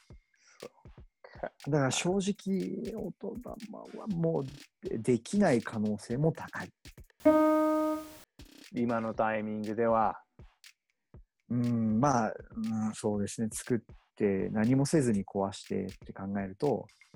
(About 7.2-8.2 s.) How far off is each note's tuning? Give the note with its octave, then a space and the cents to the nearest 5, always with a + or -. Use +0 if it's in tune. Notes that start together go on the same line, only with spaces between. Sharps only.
D#4 -10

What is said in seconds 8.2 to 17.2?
今のタイミングでは、うん、まあ、うん、そうですね。作って何もせずに壊してって考えると、